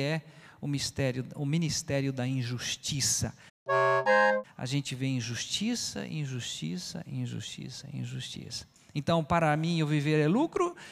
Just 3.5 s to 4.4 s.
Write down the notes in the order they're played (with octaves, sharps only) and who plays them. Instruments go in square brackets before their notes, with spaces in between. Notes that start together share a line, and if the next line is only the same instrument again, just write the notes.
[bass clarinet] C3 [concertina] C#5
[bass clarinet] G#3 [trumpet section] C5 [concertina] G#5 A#5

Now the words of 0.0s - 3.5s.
é o mistério, o ministério da injustiça.